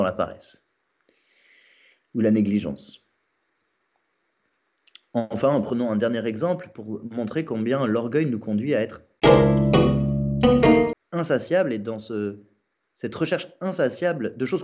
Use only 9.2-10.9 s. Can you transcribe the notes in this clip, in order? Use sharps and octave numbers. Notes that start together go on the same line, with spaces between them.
C#2 D4 E4 G#4 A#4 C5
E2 F#4
B3
A3 A#3 D#4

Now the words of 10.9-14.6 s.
insatiable et dans cette recherche insatiable de choses